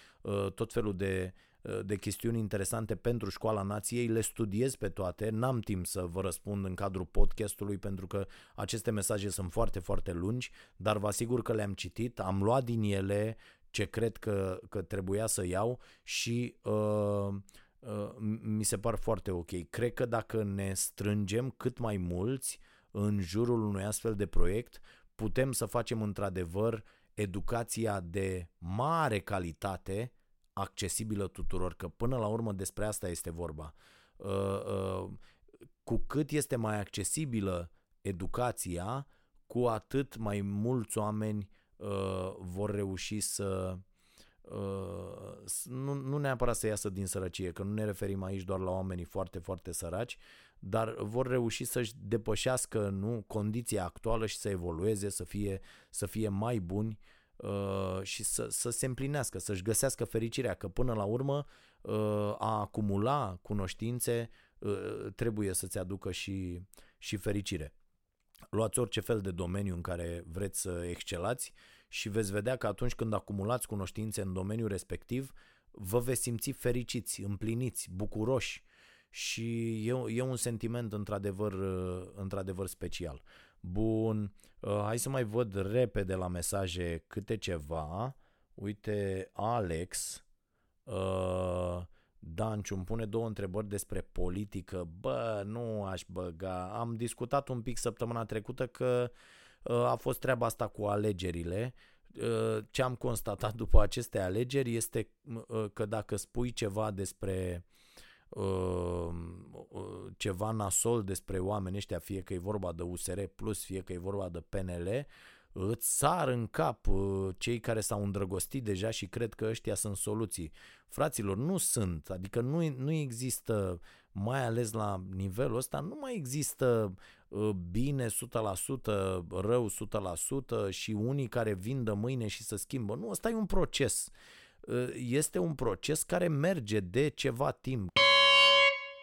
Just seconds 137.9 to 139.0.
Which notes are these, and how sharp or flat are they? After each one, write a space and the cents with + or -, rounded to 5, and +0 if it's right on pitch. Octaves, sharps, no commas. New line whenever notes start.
C#5 +10 C6 -15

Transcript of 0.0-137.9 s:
uh, tot felul de Uh, de chestiuni interesante pentru Școala Nației, le studiez pe toate, n-am timp să vă răspund în cadrul podcastului pentru că aceste mesaje sunt foarte, foarte lungi, dar vă asigur că le-am citit, am luat din ele ce cred că, că trebuia să iau și uh, uh, mi se par foarte ok. Cred că dacă ne strângem cât mai mulți în jurul unui astfel de proiect, putem să facem într-adevăr educația de mare calitate accesibilă tuturor, că până la urmă despre asta este vorba. Uh, uh, cu cât este mai accesibilă educația, cu atât mai mulți oameni uh, vor reuși să nu, nu neapărat să iasă din sărăcie, că nu ne referim aici doar la oamenii foarte, foarte săraci, dar vor reuși să-și depășească nu, condiția actuală și să evolueze, să fie, să fie mai buni uh, Uh, și să, să se împlinească, să-și găsească fericirea, că până la urmă uh, a acumula cunoștințe uh, trebuie să-ți aducă și, și fericire. Luați orice fel de domeniu în care vreți să excelați și veți vedea că atunci când acumulați cunoștințe în domeniul respectiv, vă veți simți fericiți, împliniți, bucuroși și e, e un sentiment într-adevăr, într-adevăr special. Bun, uh, hai să mai văd repede la mesaje câte ceva. Uite, Alex, uh, Danciu îmi pune două întrebări despre politică. Bă, nu aș băga. Am discutat un pic săptămâna trecută că uh, a fost treaba asta cu alegerile. ce am constatat după aceste alegeri este că dacă spui ceva despre ceva nasol despre oamenii ăștia, fie că e vorba de USR Plus, fie că e vorba de PNL, îți sar în cap uh, cei care s-au îndrăgostit deja și cred că ăștia sunt soluții. Fraților, nu sunt, adică nu, nu există, mai ales la nivelul ăsta, nu mai există uh, bine 100%, rău 100% și unii care vin de mâine și se schimbă. Nu, ăsta e un proces uh, este un proces care merge de ceva timp.